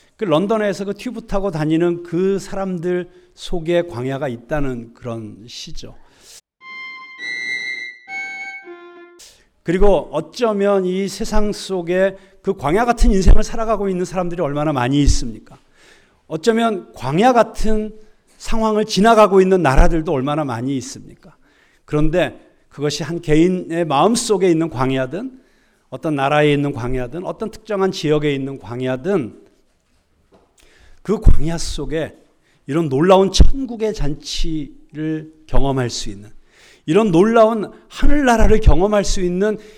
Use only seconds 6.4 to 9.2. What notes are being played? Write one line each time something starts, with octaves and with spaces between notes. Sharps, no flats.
C6
B6 C7
G5 C#7
F4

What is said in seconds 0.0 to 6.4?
그 런던에서 그 튜브 타고 다니는 그 사람들 속에 광야가 있다는 그런 시죠.